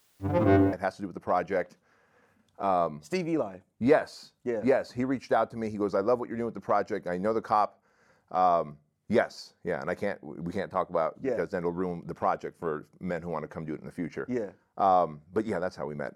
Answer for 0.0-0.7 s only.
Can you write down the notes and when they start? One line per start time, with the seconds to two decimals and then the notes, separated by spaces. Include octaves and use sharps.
0.22 G2
0.27 D3
0.32 F3
0.38 A2
0.43 G2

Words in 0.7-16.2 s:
It has to do with the project. Um, Steve Eli. Yes. Yeah. Yes. He reached out to me. He goes, "I love what you're doing with the project. I know the cop." Um, yes. Yeah. And I can't. We can't talk about Yeah. because then it'll ruin the project for men who want to come do it in the future. Yeah. Um, but yeah, that's how we met.